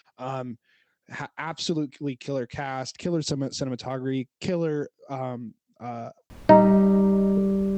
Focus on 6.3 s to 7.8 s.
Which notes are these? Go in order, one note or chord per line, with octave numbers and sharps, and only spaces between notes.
G3 D#4